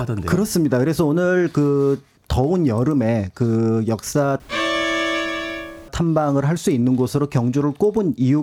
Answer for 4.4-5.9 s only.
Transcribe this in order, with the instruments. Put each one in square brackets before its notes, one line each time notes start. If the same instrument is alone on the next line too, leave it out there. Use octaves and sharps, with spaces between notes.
[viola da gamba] E4 C#5 D5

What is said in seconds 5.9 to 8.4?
탐방을 할수 있는 곳으로 경주를 꼽은 이유